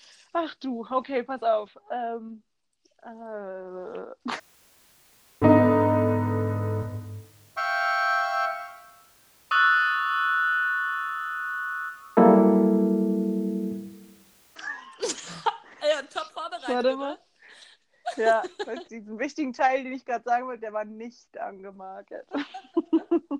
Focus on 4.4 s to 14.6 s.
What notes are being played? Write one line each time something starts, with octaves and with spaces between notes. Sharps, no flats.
G#2 D3 B3 D#4
E5 F5 G5 C#6
C#6 D#6 E6 F#6 A6
F#3 G3 A#3 E4 A4